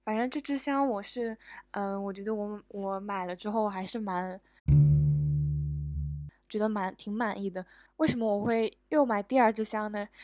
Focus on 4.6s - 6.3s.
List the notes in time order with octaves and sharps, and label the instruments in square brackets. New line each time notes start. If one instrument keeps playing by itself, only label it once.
[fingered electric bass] D2 D3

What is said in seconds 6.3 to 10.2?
觉得蛮挺满意的。为什么我会又买第二支香呢？